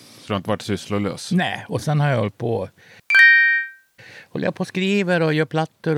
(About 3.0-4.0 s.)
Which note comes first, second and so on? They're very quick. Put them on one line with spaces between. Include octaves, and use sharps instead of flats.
D7 G6 A#6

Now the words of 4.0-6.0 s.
håller jag på och skriver och gör plattor.